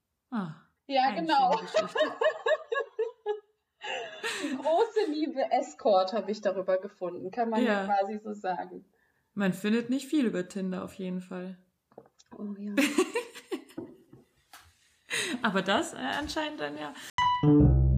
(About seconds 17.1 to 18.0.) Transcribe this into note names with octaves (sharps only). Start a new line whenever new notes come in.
B5
D3
C2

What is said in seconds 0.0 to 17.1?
Ah, ja, genau. Große Liebe Escort habe ich darüber gefunden, kann man ja. ja quasi so sagen. Man findet nicht viel über Tinder auf jeden Fall. Oh ja. Aber das äh, anscheinend dann ja